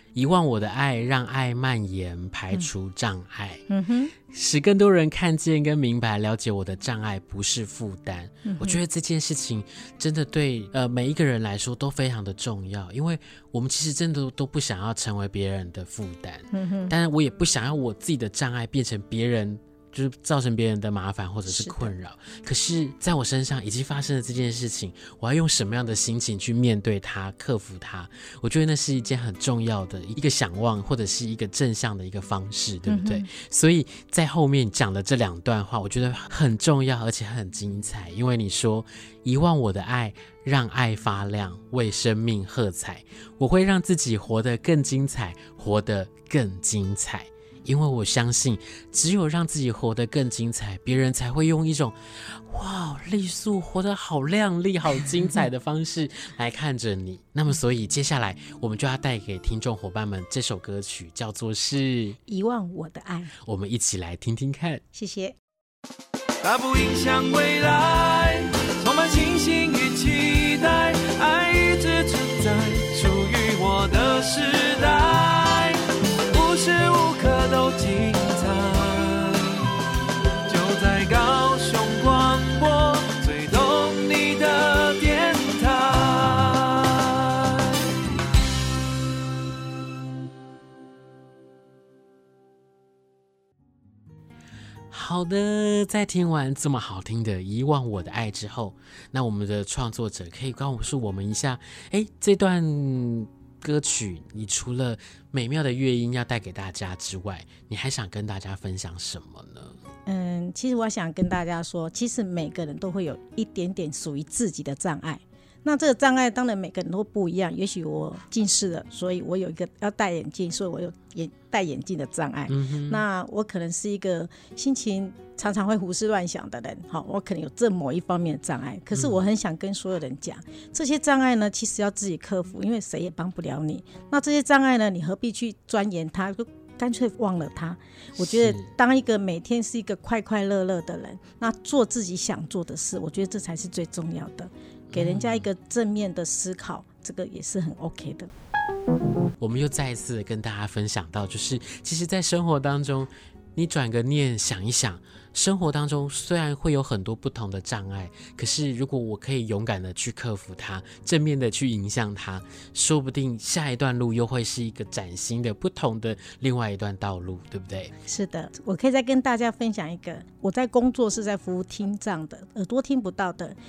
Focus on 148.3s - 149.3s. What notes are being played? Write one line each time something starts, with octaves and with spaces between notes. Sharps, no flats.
G#5 A5 G#6
G4
D#3 E3 B3 E4
B2 D#3 G#3 F4
B2 D3 F3 G#4